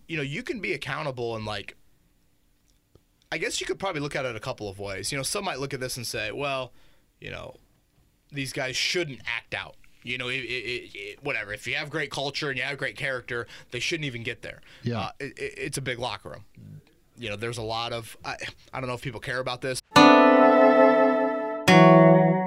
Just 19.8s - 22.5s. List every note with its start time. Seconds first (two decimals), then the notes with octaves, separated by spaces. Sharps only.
19.96 B3 C4 D4 A4 E5
21.68 E3 F#3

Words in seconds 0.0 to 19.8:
you know you can be accountable and like, I guess you could probably look at it a couple of ways. You know, some might look at this and say, well, you know, these guys shouldn't act out. You know, it, it, it, whatever. If you have great culture and you have great character, they shouldn't even get there. Yeah. Uh, it, it- it's a big locker room you know, there's a lot of I, I don't know if people care about this,